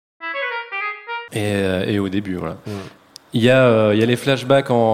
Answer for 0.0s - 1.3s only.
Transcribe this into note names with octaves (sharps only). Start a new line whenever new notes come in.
E4
C#5
B4
A#4
G4
G#4
A#4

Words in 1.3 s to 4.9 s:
et, euh, et au début, voilà. Ouais. Il y, a, euh, il y a les flashbacks en,